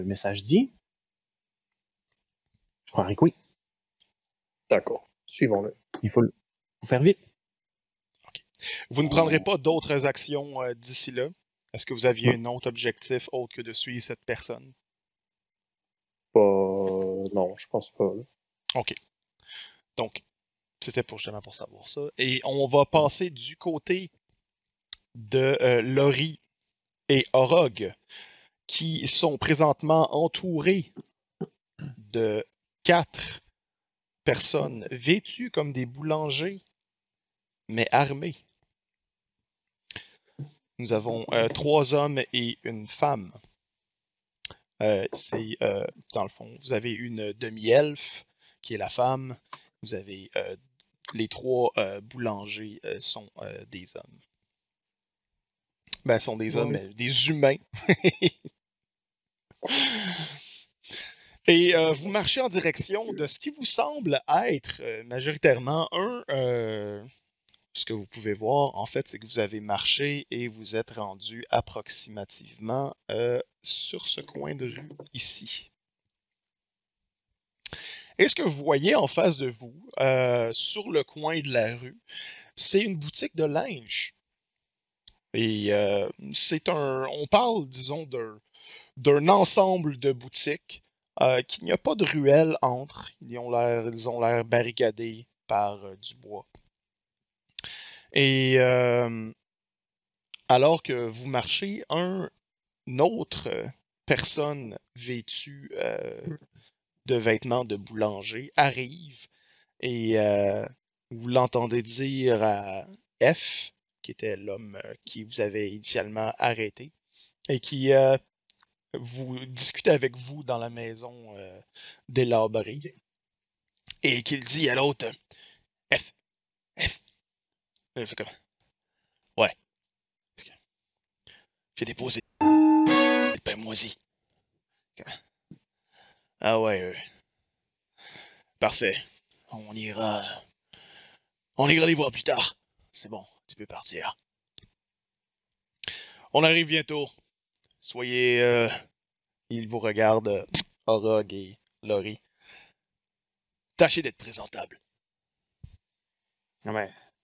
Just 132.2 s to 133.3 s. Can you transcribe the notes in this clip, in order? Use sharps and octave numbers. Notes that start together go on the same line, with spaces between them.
D#4 G#5 A5
B3 C#5